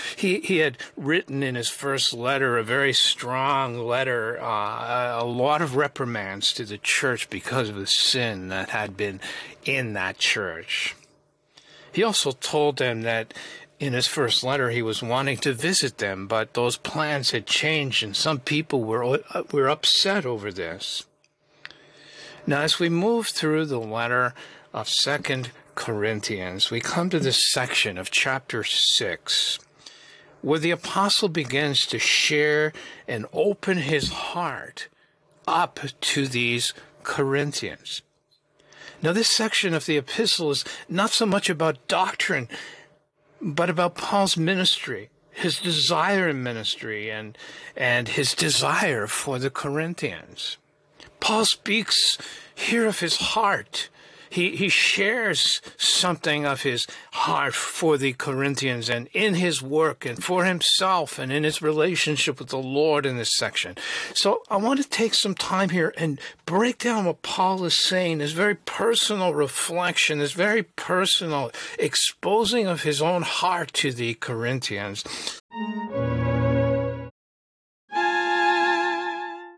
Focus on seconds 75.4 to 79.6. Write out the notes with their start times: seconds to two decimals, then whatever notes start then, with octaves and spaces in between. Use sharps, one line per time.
75.54 G#3 A3 A#5
75.91 E2 A#2 C#4 B4 C#5
77.95 F4 G#5 A5